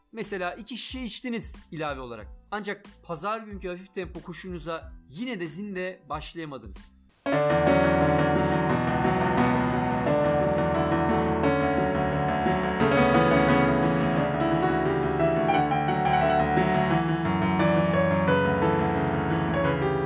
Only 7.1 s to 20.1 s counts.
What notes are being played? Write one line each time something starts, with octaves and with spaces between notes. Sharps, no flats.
C#4
D3 D4
E2
F#3 C#4
E2
D3
E2
F#3
E2
B2
C#2
F#3
C#2
B2 B3
C#2
F#3
C#2
D3 D4
E2
F#3
E2
D3 E4
E2
F#3 A3
E2
D3 C#4
D2
F#3
D2
D3
D2
F#3
D2
C#3 A3
C#4
D2 B3
E3 B3
D2 C#4
C#3 B3
D2
E3
D2
C#3 D4
D2
E4
E3
F#4
D2
C#3 G4
D2
E3 E5
D2
G5
D3 F#5
D2 G5
F#3 F#5
D2 G5
F#5
D3 E5
F#5
D2
F#3
D2
E3
E3
F#2
F#2
E3 D5
E3
F#2 C#5
F#2
C#3 B4
D2
E3 A4
D2
C#3
D2
E3
D2
C#5
C#3 B4
G4